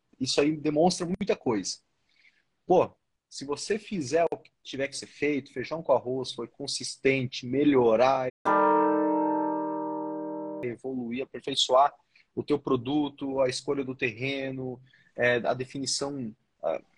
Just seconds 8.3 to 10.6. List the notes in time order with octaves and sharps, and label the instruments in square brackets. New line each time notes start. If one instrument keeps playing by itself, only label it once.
[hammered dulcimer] D#3 G3 A4